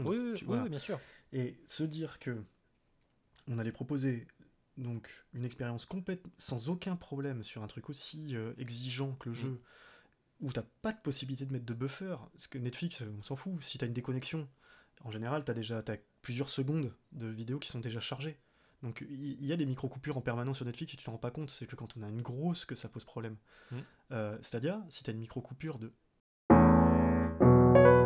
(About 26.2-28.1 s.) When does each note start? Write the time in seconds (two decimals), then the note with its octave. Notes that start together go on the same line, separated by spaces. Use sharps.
26.50 E2 E3 A3 C#4
27.40 E2 B2 F#3
27.75 C#5
27.85 B4